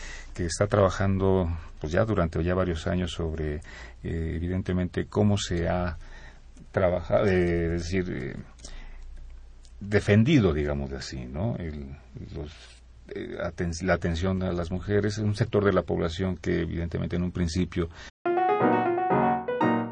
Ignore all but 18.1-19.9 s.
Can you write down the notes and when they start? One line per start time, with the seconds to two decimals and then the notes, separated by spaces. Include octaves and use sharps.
18.25 F4
18.37 F#4
18.49 G#4
18.60 A#2 F#3 B3 D#4 A#4
18.73 F#4
18.86 F4
18.97 F#4
19.10 D#2 C#3 F#3 G#4
19.23 F#4
19.48 B4
19.60 A#2 F#3 A#3 D#4 A#5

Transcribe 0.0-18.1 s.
que está trabajando pues ya durante ya varios años sobre eh, evidentemente cómo se ha trabajado, eh, es decir, defendido, digamos así, ¿no? Eh, la atención a las mujeres, es un sector de la población que evidentemente en un principio